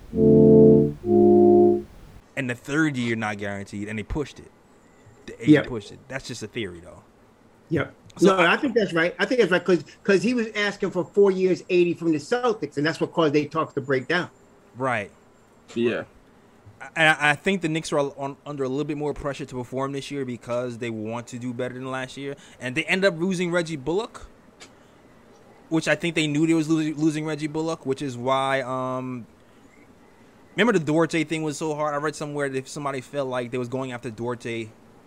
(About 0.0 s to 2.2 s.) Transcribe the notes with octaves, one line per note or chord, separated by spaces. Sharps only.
F2 D3 F3 A3
G#2 G#3 D4 F4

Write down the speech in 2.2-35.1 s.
and the third year not guaranteed, and they pushed it. The agent Yep. pushed it. That's just a theory, though. Yep. So no, I- I, think that's right. I think that's right because because he was asking for four years, eighty from the Celtics, and that's what caused they talks to break down. Right. Yeah. And I I think the Knicks are on, under a little bit more pressure to perform this year because they want to do better than last year, and they end up losing Reggie Bullock, which I think they knew they was losing, losing Reggie Bullock, which is why. Um, remember the Duarte thing was so hard. I read somewhere that if somebody felt like they was going after Duarte,